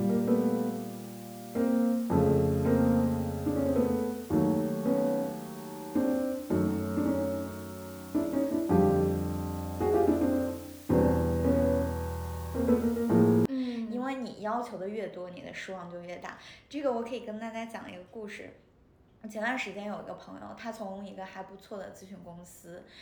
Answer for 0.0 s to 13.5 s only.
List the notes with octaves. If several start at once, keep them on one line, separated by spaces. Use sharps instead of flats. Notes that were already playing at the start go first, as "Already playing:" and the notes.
Already playing: A#2 G3
A#3
A3 B3
A#3 C4
F2 C#3 F3 A3
A#3 C4
D4
C#4
C4
A3 B3
D#2 D#3 F#3 A3
B3 C#4
C4 D4
F#2 D#3 F#3 A3
D4
C#4 D#4
D4 E4
C#4 D#4
D4 E4
F2 D3 G3 F4 G4
F#4 G#4
F4 G4
D4 E4
C4 D4
E2 B2 G3 C4 D4
B3 C#4
A#3 C4
A3 B3
A#3
A#3
A2 F3 G#3 A#3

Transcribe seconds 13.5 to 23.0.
嗯，因为你要求的越多，你的失望就越大。这个我可以跟大家讲一个故事。前段时间有一个朋友，他从一个还不错的咨询公司，